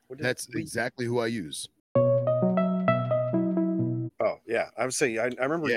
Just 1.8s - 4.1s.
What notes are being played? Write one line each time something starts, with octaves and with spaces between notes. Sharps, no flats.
B2 C#5
D#5
F#3
E5
B2 E5
D#5
F#3 E4
E4
B2